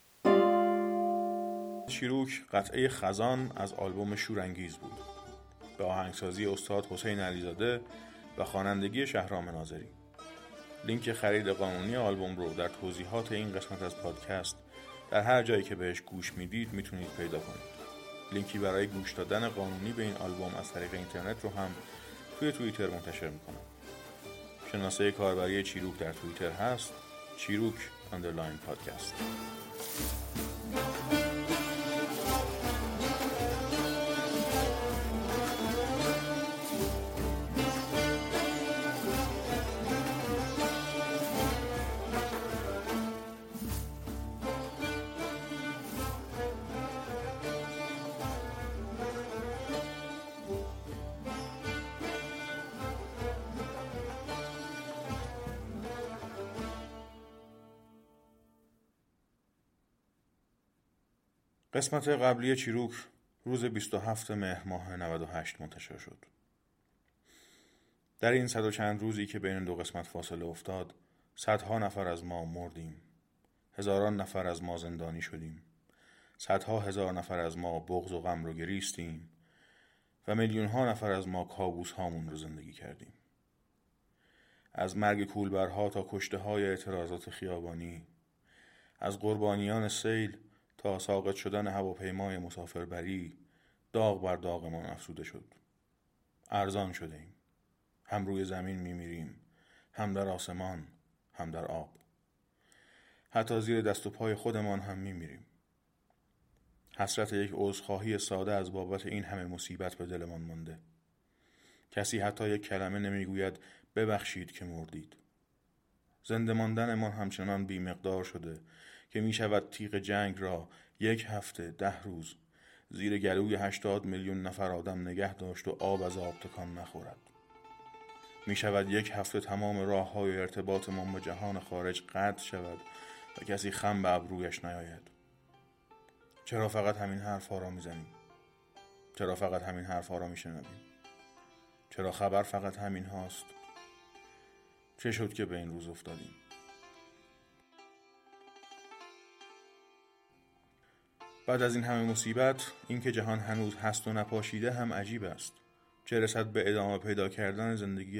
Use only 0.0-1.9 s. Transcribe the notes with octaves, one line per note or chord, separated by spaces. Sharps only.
G#3 F4 G4 D5 F5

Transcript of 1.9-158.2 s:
شیروک قطعه خزان از آلبوم شورانگیز بود. به آهنگسازی استاد حسین علیزاده و خوانندگی شهرام ناظری. لینک خرید قانونی آلبوم رو در توضیحات این قسمت از پادکست در هر جایی که بهش گوش می‌دید می‌تونید پیدا کنید. لینکی برای گوش دادن قانونی به این آلبوم از طریق اینترنت رو هم توی توییتر منتشر می‌کنم. شناسه کاربری چیروک در توییتر هست. چیروک اندرلاین پادکست قسمت قبلی چیروک روز 27 مهر ماه 98 منتشر شد. در این صد و چند روزی که بین دو قسمت فاصله افتاد، صدها نفر از ما مردیم. هزاران نفر از ما زندانی شدیم. صدها هزار نفر از ما بغض و غم رو گریستیم و میلیون ها نفر از ما کابوس هامون رو زندگی کردیم. از مرگ کولبرها تا کشته های اعتراضات خیابانی، از قربانیان سیل تا ساقط شدن هواپیمای مسافربری داغ بر داغمان افزوده شد. ارزان شده ایم هم روی زمین میمیریم هم در آسمان هم در آب. حتی زیر دست و پای خودمان هم میمیریم. حسرت یک عذرخواهی ساده از بابت این همه مصیبت به دلمان مانده. کسی حتی یک کلمه نمی‌گوید ببخشید که مردید. زنده ماندنمان همچنان بیمقدار شده که می شود تیغ جنگ را یک هفته ده روز زیر گلوی هشتاد میلیون نفر آدم نگه داشت و آب از آب تکان نخورد. می شود یک هفته تمام راه های ارتباطمان با جهان خارج قطع شود و کسی خم به ابرویش نیاید. چرا فقط همین حرف ها را می‌زنیم؟ چرا فقط همین حرف ها را میشنویم؟ چرا خبر فقط همین هاست؟ چه شد که به این روز افتادیم؟ بعد از این همه مصیبت اینکه جهان هنوز هست و نپاشیده هم عجیب است. چه رسد به ادامه پیدا کردن زندگی